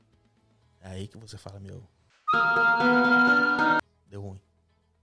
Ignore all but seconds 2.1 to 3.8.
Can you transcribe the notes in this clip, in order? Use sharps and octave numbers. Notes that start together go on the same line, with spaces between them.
D#6
A#3 F6
A#3
B3
B3
D4
D#4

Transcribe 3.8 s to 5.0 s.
deu ruim.